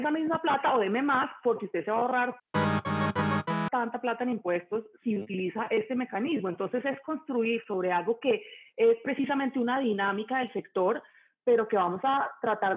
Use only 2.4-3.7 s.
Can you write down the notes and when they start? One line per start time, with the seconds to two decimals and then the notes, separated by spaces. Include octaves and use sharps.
2.54 G2 D#3 G#3 B4
2.85 G2 D#3 G#3 C#5
3.00 C#5
3.15 G2 D#3 G#3 B4
3.31 C#5
3.47 E3 G#3 B4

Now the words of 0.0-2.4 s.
esa misma plata o deme más porque usted se va a ahorrar